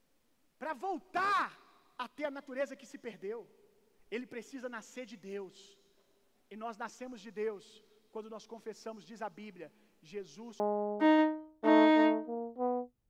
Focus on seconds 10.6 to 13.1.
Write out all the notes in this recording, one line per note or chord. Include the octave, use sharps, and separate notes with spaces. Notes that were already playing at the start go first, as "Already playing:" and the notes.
Already playing: G#3
D#4
A3 D#4
A3
A#3
B3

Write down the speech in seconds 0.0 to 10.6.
Para voltar a ter a natureza que se perdeu. Ele precisa nascer de Deus. E nós nascemos de Deus quando nós confessamos, diz a Bíblia, Jesus